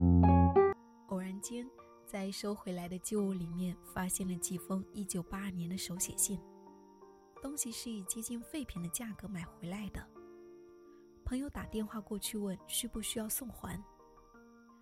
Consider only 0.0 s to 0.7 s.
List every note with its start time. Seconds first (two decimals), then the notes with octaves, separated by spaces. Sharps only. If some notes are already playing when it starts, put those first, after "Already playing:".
Already playing: F2
0.23 C#5 G#5
0.56 G4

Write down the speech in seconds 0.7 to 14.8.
偶然间 在收回来的旧物里面发现了几封1982年的手写信，东西是以接近废品的价格买回来的。朋友打电话过去问需不需要送还，